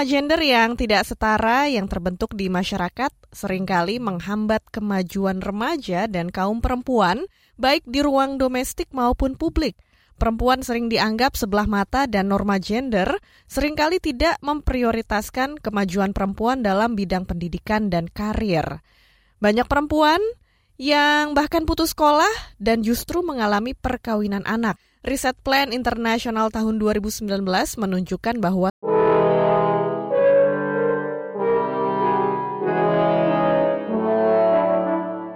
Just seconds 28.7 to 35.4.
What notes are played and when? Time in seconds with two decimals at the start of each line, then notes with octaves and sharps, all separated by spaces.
28.84 C3 E3 G#3 A4 B4
30.10 D3 G3 B4 C#5
30.73 A#4 C5
31.36 C3 D#3 G3 G#4 A#4
31.99 F#4 G#4
32.62 C#3 E3 G#3 F#4 G#4
33.25 C#4 D#4
33.88 A2 F#3 A3
34.51 D4 E4
34.83 D4 E4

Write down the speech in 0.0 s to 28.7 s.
gender yang tidak setara yang terbentuk di masyarakat sering kali menghambat kemajuan remaja dan kaum perempuan, baik di ruang domestik maupun publik. Perempuan sering dianggap sebelah mata dan norma gender sering kali tidak memprioritaskan kemajuan perempuan dalam bidang pendidikan dan karir. Banyak perempuan yang bahkan putus sekolah dan justru mengalami perkawinan anak. Riset Plan Internasional tahun 2019 menunjukkan bahwa